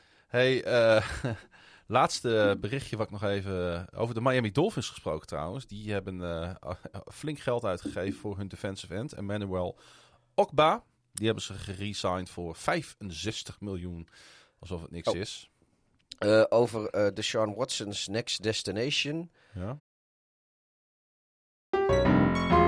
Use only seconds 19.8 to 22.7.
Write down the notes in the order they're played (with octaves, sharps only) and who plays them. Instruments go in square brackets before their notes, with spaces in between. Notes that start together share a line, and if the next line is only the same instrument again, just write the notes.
[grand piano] G4
[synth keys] B1 F#2 B6 [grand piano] C#5
[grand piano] F1 [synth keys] G2 C3 D#3
[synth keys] C#6
[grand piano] E1 F4 C6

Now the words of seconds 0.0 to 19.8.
Hey, eh, laatste berichtje wat ik nog even... Over de Miami Dolphins gesproken trouwens. Die hebben eh, flink geld uitgegeven voor hun defensive end. Emmanuel Okba. Die hebben ze geresigned voor 65 miljoen. Alsof het niks Oh. is. Eh, over eh Deshaun Watson's next destination Ja.